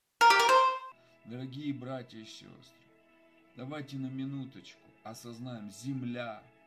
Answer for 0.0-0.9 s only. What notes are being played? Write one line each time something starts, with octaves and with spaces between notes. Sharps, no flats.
A#4
G4
A#4
C5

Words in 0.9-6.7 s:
Дорогие братья и сестры, давайте на минуточку осознаем, земля